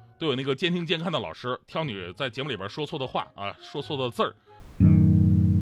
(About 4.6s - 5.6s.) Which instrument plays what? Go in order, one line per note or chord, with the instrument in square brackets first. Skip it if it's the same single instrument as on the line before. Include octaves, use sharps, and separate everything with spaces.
[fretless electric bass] F#2 A2 D#3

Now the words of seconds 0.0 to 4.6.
都有那个监听监看的老师挑你在节目里边说错的话啊，说错的字儿。